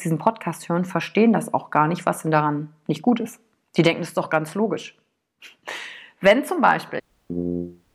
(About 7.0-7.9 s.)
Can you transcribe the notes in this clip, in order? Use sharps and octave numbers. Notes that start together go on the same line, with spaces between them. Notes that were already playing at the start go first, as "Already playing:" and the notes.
F2